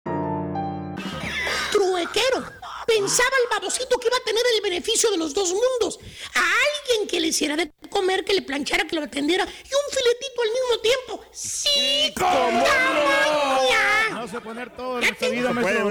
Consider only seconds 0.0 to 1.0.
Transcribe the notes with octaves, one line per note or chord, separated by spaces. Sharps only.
F#2 D3 F3 A#5
A5
G5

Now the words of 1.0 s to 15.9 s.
Truequero. Pensaba el babosito que iba a tener el beneficio de los dos mundos. A alguien que le hiciera de comer, que le planchara, que lo atendiera. Y un filetito al mismo tiempo. ¡Sí! ¿Cómo ¡Tamaña! No se poner todo en esta vida, maestro.